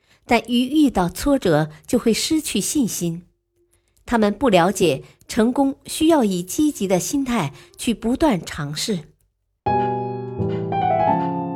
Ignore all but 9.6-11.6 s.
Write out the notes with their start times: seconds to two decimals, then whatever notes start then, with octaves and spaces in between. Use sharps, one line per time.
9.66 B2 G3 G#5
10.38 A2 E3 G3
10.72 G5
10.82 F#5
10.90 E5
10.99 G#5
11.07 C#3 F3 A5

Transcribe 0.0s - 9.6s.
但一遇到挫折就会失去信心。他们不了解成功需要以积极的心态去不断尝试，